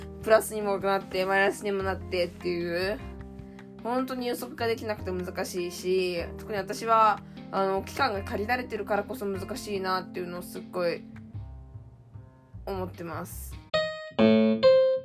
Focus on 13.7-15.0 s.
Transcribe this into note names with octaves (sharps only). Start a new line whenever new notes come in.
D#5
A2
C5